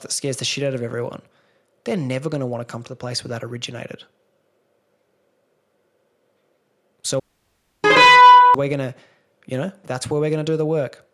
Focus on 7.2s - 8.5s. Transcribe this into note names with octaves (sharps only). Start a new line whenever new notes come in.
G#4
C5
B4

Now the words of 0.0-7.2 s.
that scares the shit out of everyone they're never going to want to come to the place where that originated so